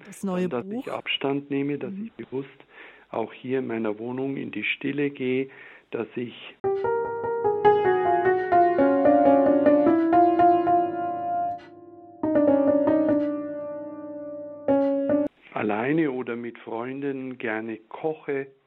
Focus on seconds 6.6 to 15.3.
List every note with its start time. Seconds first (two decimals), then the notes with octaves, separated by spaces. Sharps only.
6.64 G4
6.84 A#4
7.05 A#4
7.24 A#4
7.44 G#4
7.65 G#4
7.85 F#4
8.05 F4
8.25 F#4
8.52 F4
8.78 C#4
9.05 D4
9.25 C#4
9.46 D4
9.66 D4
9.86 E4
10.13 F4
10.39 F4
10.67 F4
12.23 D#4
12.35 D4
12.48 C#4
12.67 D4
12.87 D#4
13.08 D4
14.68 C#4
15.09 D4